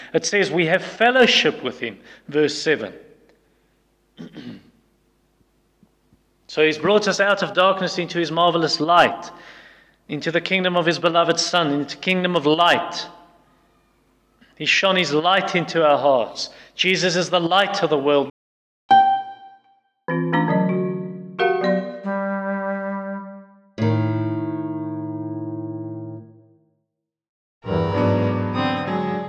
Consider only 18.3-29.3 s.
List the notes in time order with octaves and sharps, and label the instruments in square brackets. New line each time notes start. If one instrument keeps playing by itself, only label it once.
[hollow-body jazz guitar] G5
[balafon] E3 C4 F4
E3 A3 C#4 D4 D6
D3 F#3 D#5
F#4
F#4 G4 A#4 F5 F#5
F#3 B3 D5 C6
[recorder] G3
[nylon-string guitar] A2 D#3
[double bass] E2 G2 [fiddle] A#4 B4
[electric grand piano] E2 F#3 B3 [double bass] G#2 D4
[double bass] D3 [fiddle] C4 D#6
[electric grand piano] F#3 G#3 [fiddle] G#4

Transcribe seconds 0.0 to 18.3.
It says we have fellowship with him. Verse 7. So he's brought us out of darkness into his marvelous light, into the kingdom of his beloved Son, into the kingdom of light. He shone his light into our hearts. Jesus is the light of the world.